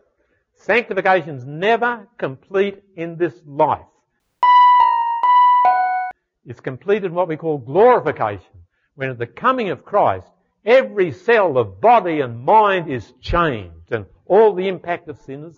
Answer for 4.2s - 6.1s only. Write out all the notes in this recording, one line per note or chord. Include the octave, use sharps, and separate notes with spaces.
B5
A#5
B5
F#5